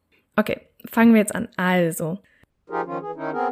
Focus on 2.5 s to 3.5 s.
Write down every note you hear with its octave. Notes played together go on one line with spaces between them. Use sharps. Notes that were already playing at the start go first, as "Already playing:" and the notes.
F3 D#4 F4 G4 G#4 A#4
D#3 F3 C#4 F4
E3 G#4
D#3 C#4 D#4 E4
B3 C4 G#4 A#4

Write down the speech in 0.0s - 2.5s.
Okay, fangen wir jetzt an. Also,